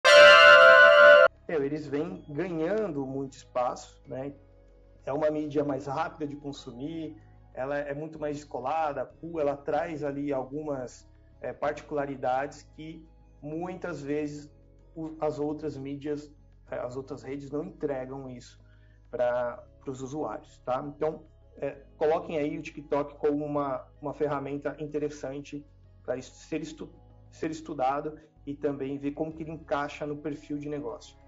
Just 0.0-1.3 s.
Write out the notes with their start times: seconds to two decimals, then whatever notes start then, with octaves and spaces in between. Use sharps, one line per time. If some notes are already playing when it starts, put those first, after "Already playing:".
0.05 C5 D5 E5 F6 F#6